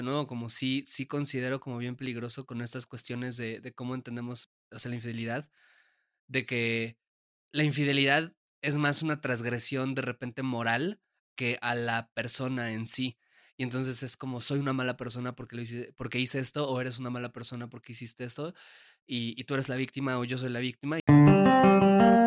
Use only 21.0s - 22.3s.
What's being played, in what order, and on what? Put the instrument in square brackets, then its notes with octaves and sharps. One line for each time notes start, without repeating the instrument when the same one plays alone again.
[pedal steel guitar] D3
G3
C4
G3
G3
A#3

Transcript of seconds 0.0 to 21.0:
de nuevo, como sí, sí considero como bien peligroso con estas cuestiones de, de cómo entendemos o sea, la infidelidad, de que la infidelidad es más una transgresión de repente moral que a la persona en sí. Y entonces es como, soy una mala persona porque, lo hice, porque hice esto, o eres una mala persona porque hiciste esto, y, y tú eres la víctima o yo soy la víctima,